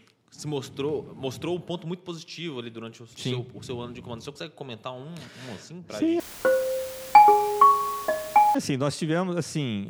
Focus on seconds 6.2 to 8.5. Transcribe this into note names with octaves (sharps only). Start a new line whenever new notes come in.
C5
G#5
G#4
C#6
D#5
G#5